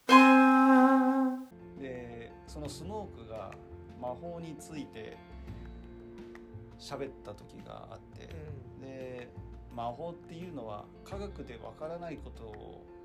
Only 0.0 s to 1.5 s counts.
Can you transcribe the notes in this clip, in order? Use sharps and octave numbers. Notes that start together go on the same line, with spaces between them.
C4 C5 G#5 C6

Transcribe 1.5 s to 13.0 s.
でそのスノークが魔法について喋った時があって、で魔法っていうのは科学でわからないことを